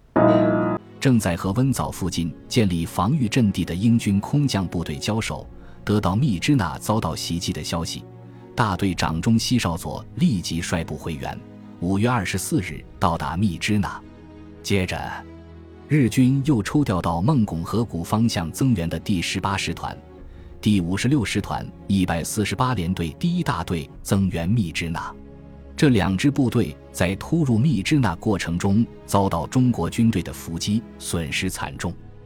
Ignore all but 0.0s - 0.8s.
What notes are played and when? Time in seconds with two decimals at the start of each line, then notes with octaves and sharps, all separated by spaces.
0.16 C2 A#2 F3 D#4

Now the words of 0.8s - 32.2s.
正在和温枣附近建立防御阵地的英军空降部队交手，得到密支那遭到袭击的消息，大队长中西少佐立即率部回援。五月二十四日到达密支那，接着，日军又抽调到孟拱河谷方向增援的第十八师团、第五十六师团一百四十八联队第一大队增援密支那。这两支部队在突入密支那过程中遭到中国军队的伏击，损失惨重。